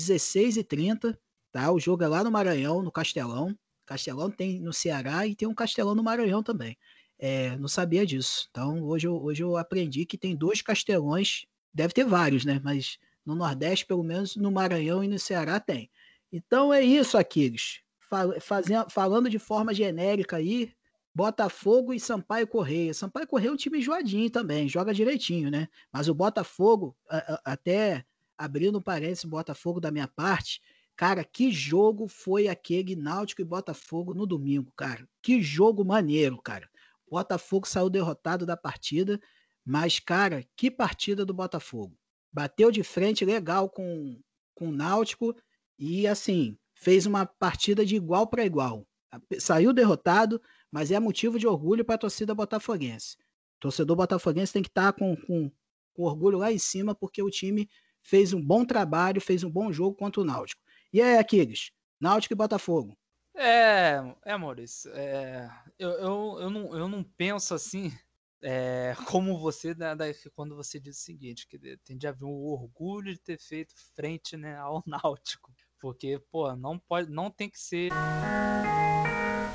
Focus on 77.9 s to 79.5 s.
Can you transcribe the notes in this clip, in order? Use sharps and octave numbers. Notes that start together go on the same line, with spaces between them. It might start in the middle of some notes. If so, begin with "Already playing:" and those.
Already playing: D#3 F#4
G#3 B3
D#3 G#4
G#3 B3 A#4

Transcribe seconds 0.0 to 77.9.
16h30, tá? O jogo é lá no Maranhão, no Castelão. Castelão tem no Ceará e tem um Castelão no Maranhão também. É, não sabia disso. Então, hoje eu, hoje eu aprendi que tem dois castelões, deve ter vários, né? Mas no Nordeste, pelo menos no Maranhão e no Ceará tem. Então é isso, Aquiles fazendo, falando de forma genérica aí, Botafogo e Sampaio Correia. Sampaio Correia é um time enjoadinho também, joga direitinho, né? Mas o Botafogo, até abrindo um parênteses, Botafogo da minha parte, cara, que jogo foi aquele Náutico e Botafogo no domingo, cara? Que jogo maneiro, cara. Botafogo saiu derrotado da partida, mas, cara, que partida do Botafogo. Bateu de frente legal com, com o Náutico e, assim, fez uma partida de igual para igual. Saiu derrotado, mas é motivo de orgulho para a torcida botafoguense. Torcedor botafoguense tem que estar tá com, com, com, orgulho lá em cima, porque o time fez um bom trabalho, fez um bom jogo contra o Náutico. E aí, Aquiles? Náutico e Botafogo. É, é Maurício, é, eu, eu, eu, não, eu não penso assim é, como você, né, quando você diz o seguinte, que tem de haver um orgulho de ter feito frente né, ao Náutico. Porque, pô, não pode, não tem que ser